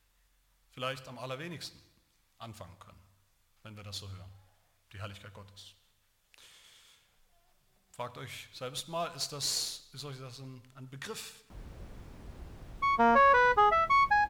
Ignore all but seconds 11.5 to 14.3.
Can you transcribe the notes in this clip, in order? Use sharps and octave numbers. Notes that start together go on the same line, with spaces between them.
C#6
A#3
C#5
B4
G#4
E5
C#6
G#5